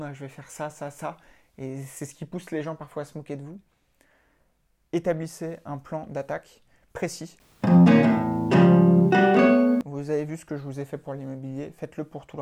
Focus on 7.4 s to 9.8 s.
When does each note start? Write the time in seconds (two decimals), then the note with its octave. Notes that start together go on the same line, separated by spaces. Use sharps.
7.64 F2 G#2
7.86 D#2 A#2 A#3 C#4 D#4
8.03 E2 A2
8.51 G#2 C#3 F3 G3
9.12 G3 F#4
9.34 A3 B3 C#5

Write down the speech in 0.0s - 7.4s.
ah, je vais faire ça, ça, ça, et c'est ce qui pousse les gens parfois à se moquer de vous, établissez un plan d'attaque précis.